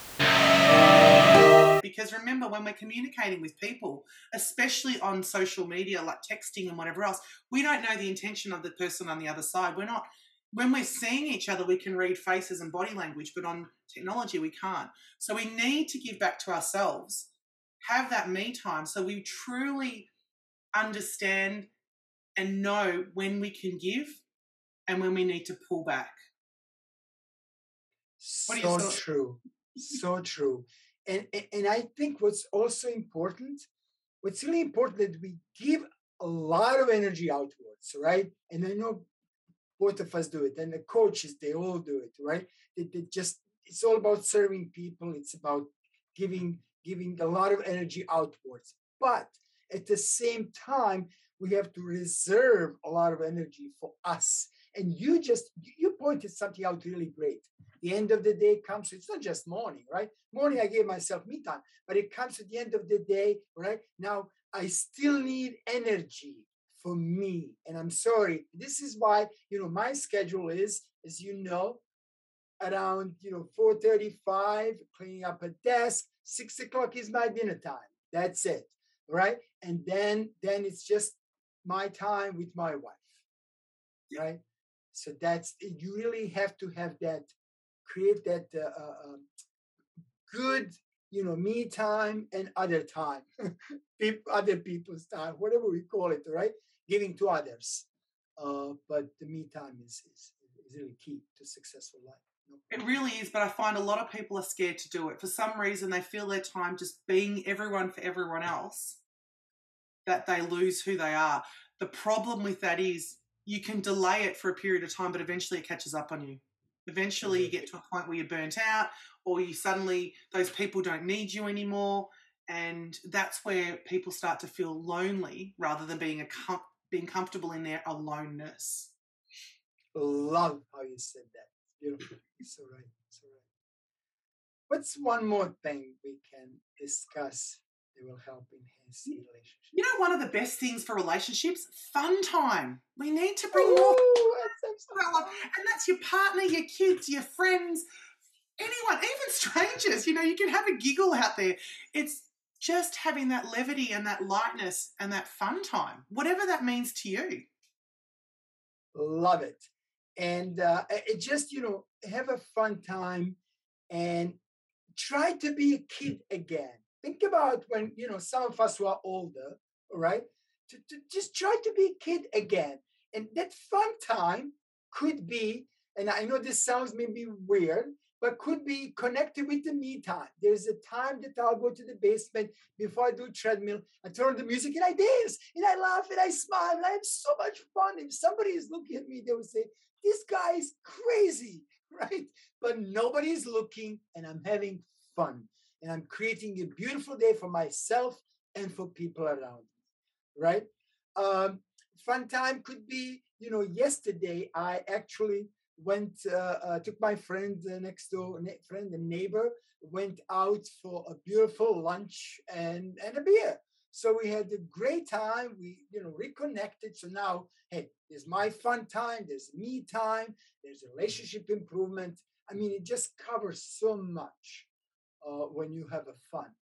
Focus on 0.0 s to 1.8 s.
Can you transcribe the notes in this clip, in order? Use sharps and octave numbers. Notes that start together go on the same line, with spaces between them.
C#2 F#2 D#5 E5
D#3 D5
D#3 G4